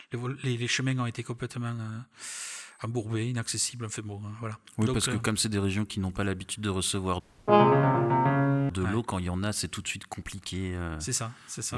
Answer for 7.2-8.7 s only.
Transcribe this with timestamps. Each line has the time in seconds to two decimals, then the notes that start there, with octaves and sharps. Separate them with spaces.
7.48 A#2 G#3
7.59 C3
7.72 C#3
7.83 C3
7.94 A#2
8.10 C3
8.25 C#3